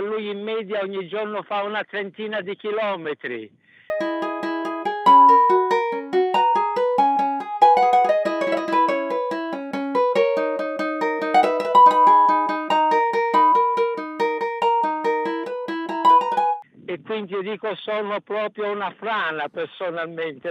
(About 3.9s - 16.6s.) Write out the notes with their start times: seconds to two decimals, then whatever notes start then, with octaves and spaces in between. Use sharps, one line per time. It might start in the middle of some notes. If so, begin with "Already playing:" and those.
Already playing: G#4 D#5
4.00 E4
4.22 G#4
4.43 E4
4.65 G#4
4.85 G#4
5.06 C#4 B5
5.29 A#4
5.49 F#4
5.71 A#4
5.92 C#4
6.13 F#4
6.34 B4 A#5
6.55 G#4
6.76 B4
6.98 C#4 G#5
7.19 C#4
7.40 G#4
7.62 B4 G#5
7.77 F#5
7.82 G#4
7.93 F#5
8.04 G#4 D#5
8.25 E4 D#5
8.41 C#5
8.47 E4
8.52 E5
8.57 D#5
8.68 E4 B4
8.88 C#4 C#5
9.10 B4
9.31 E4
9.53 C#4
9.73 C#4
9.95 B4
10.15 A#4 C#5
10.37 D#4
10.59 D#4
10.79 D#4
11.01 A#4
11.22 D#4
11.34 F#5
11.43 B4 E5
11.60 B4 E5
11.75 B5
11.86 D#4 B5
12.07 G#4
12.29 D#4
12.49 D#4
12.70 D#4 A#5
12.91 A#4
13.13 A#4
13.34 D#4 B5
13.55 A#4
13.77 A#4
13.97 D#4
14.20 A#4
14.41 A#4
14.62 A#4 A#5
14.83 D#4
15.04 A#4
15.25 E4
15.46 B4
15.68 E4
15.89 E4 A#5
16.05 B4 B5
16.21 A#5
16.32 B4
16.37 G#5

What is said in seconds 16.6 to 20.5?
e quindi io dico sono proprio una frana personalmente